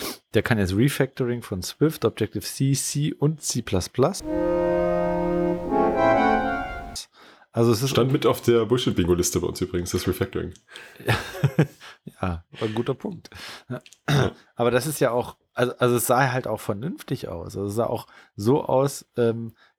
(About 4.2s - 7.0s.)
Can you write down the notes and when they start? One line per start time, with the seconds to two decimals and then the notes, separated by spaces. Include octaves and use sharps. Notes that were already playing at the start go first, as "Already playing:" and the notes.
4.21 F3 D#4
5.66 F3 G#3 A3 C4 C#4
5.94 A#2 C#4 E4 C5 E5 G5
6.14 A3 C4 C#4 F#5 G5
6.44 F5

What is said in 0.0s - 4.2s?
Der kann jetzt Refactoring von Swift, Objective-C, C und C++.